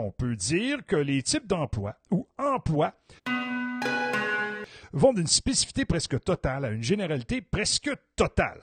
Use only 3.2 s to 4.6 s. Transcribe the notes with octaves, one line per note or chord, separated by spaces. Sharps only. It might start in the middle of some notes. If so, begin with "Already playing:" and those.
B3
B4 G#5
G#3